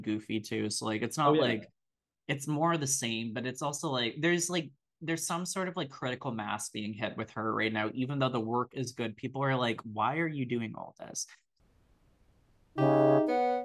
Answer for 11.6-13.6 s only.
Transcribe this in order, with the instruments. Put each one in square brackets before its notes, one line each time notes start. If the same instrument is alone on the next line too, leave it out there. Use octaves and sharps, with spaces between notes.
[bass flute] C#3 [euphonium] D#4 [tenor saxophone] G4 [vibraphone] G#4 D#5 E5
[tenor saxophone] B3 [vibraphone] C#5 [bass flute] F#5